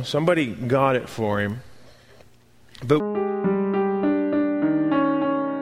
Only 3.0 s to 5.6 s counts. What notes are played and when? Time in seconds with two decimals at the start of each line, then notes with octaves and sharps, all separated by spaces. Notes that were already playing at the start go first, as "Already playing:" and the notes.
Already playing: G#3
3.15 G4
3.44 G3
3.73 G4
4.03 D4
4.33 D4
4.62 D#3
4.91 C#4
5.22 C#4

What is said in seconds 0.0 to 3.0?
somebody got it for him. But